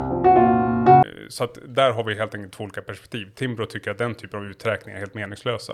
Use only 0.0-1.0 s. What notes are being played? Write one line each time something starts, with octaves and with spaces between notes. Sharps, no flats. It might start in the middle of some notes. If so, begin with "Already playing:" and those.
Already playing: C2
F3
F#4
A#2 F4
A#2
C#3 F#4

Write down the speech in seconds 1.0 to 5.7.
så att där har vi helt enkelt två olika perspektiv. Timbro tycker att den typen av uträkningar är helt meningslösa.